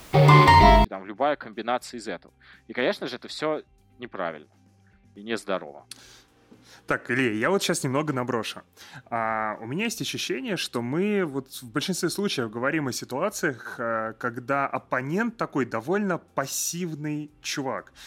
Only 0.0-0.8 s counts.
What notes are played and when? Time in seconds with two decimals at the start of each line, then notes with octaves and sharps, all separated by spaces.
0.14 D3 D#3 G4 C#5 F#5
0.28 D4 F#4 B5 C6 D6
0.48 F2 A#5 C6
0.61 G1 G#3 E4 F5 B5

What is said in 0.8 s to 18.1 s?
и там любая комбинация из этого. И, конечно же, это все неправильно и нездорово. Так, Илья, я вот сейчас немного наброшу. А, у меня есть ощущение, что мы вот в большинстве случаев говорим о ситуациях, а, когда оппонент такой довольно пассивный чувак.